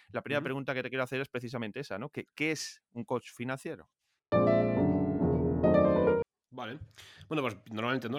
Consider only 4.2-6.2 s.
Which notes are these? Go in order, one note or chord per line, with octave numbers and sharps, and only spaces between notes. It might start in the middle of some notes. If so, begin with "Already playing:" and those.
A#1 A#2 F3 G#3 C4 D5
E5
E5
F#1 F#2 D3
E1 E2 C#3 F3
F#2 D#3 F#3 A3 C4 D#5
D5
C5
B4
A#4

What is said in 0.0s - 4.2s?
la primera pregunta que te quiero hacer es precisamente esa, ¿no? ¿Qué, qué es un coach financiero?